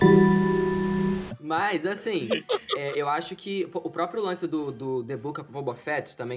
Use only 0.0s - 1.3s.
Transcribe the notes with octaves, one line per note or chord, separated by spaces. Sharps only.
E3 G3 F#4 B5 A6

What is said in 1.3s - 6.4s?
mas assim, é, eu acho que o próprio lance do, do The Book of Boba Fett, também